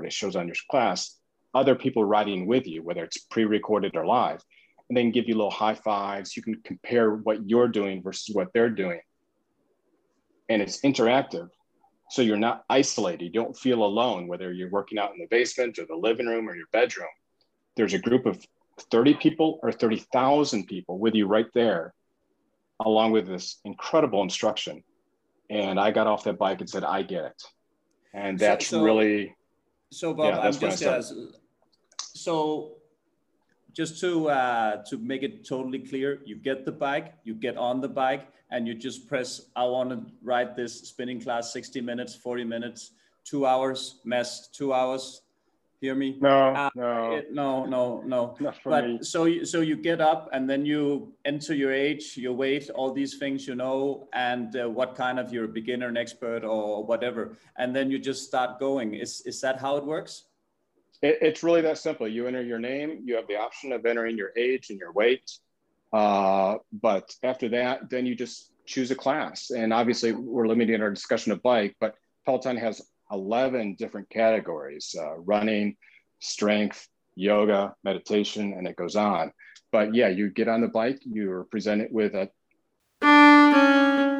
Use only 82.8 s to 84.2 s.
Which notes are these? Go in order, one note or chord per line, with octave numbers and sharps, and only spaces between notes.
D4
C#4